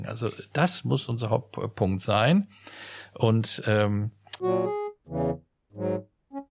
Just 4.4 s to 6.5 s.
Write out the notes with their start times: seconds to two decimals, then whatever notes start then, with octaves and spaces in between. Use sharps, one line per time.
4.42 A#2 F#3 F#4
4.64 G#4
5.07 E2 C#3 E3
5.72 G#2 F#3
6.33 C#4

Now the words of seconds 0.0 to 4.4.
Also das muss unser Hauptpunkt sein. Und ähm,